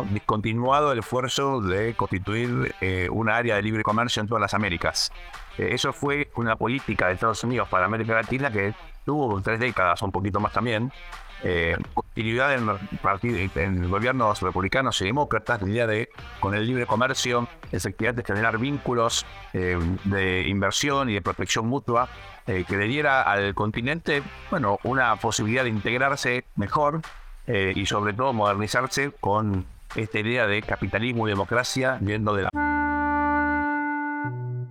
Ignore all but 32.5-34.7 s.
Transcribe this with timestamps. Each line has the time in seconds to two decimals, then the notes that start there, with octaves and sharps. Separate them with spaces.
32.53 D#2 D4
34.24 B2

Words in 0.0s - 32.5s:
discontinuado el esfuerzo de constituir eh, una área de libre comercio en todas las Américas. Eh, eso fue una política de Estados Unidos para América Latina que tuvo tres décadas, un poquito más también. Continuidad en, en gobiernos republicanos y demócratas, la idea de, con el libre comercio, efectivamente generar vínculos de inversión y de protección mutua que le diera al continente, bueno, una posibilidad de integrarse mejor eh, y sobre todo modernizarse con esta idea de capitalismo y democracia yendo de la